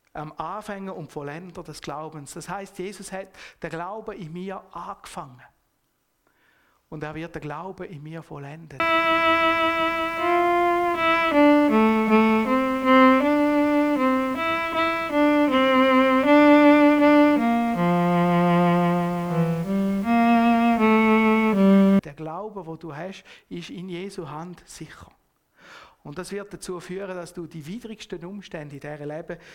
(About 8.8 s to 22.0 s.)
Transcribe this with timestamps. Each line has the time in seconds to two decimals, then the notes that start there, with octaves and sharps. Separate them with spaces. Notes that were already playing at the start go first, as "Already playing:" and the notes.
Already playing: E4
10.20 F4
10.96 E4
11.34 D4
11.71 A3
12.09 A3
12.47 C4
12.84 C4
13.23 D4
13.98 C4
14.37 E4
14.74 E4
15.12 D4
15.50 C4
16.25 D4
17.00 D4
17.39 A#3
17.76 F3
19.28 E3
19.66 G3
20.04 A#3
20.79 A3
21.55 G3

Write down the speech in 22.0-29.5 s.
Der Glaube, wo du hast, ist in Jesu Hand sicher. Und das wird dazu führen, dass du die widrigsten Umstände in, diesem Leben,